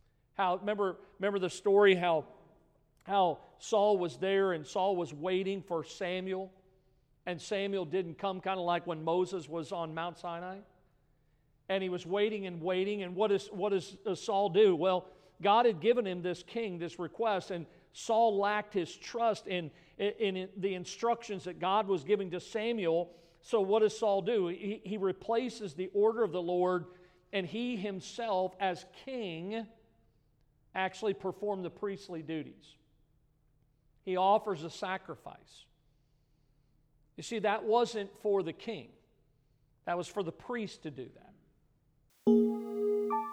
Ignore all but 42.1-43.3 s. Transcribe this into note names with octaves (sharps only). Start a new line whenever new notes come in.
A#3 G#4
A5 D6